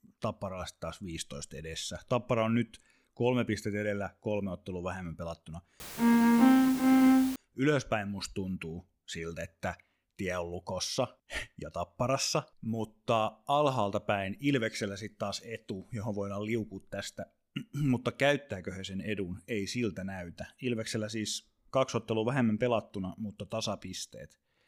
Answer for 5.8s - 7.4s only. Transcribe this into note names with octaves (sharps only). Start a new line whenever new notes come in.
A#3
C4
C4